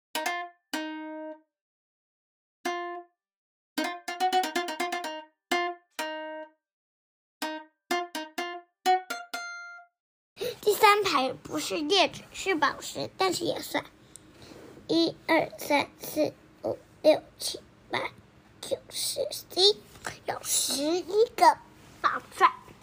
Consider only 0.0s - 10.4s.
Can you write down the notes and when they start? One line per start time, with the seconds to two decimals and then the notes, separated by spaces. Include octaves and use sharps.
0.15 D#4
0.26 F4
0.73 D#4
2.65 F4
3.78 D#4
3.84 F4
4.08 F4
4.20 F#4
4.33 F#4
4.43 D#4
4.56 F4
4.68 D#4
4.80 F4
4.92 F4
5.04 D#4
5.51 F4
5.99 D#4
7.42 D#4
7.91 F4
8.15 D#4
8.38 F4
8.86 F#4
9.10 F5
9.34 F5